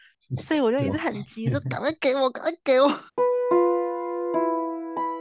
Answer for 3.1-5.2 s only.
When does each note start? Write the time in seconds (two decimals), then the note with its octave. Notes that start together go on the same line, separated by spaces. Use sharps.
3.18 B4
3.51 F4
4.34 E4
4.97 B5